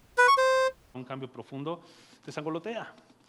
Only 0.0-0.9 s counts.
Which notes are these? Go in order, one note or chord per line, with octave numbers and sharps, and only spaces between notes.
B4
C#6
C5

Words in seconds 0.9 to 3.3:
un cambio profundo, te sangolotea,